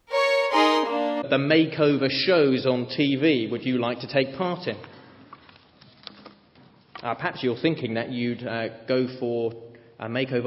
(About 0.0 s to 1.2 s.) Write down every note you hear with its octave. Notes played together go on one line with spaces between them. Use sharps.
A#4 C#5
D#4 G#4 A#4 C6
A#3 D4